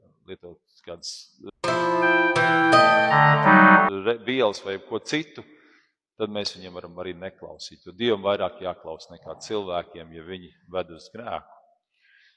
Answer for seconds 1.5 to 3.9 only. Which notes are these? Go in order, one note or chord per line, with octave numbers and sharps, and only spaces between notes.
F3 E4
G5
E3 G5
A3 D#5
D3 A#5
F#3 G3 D#4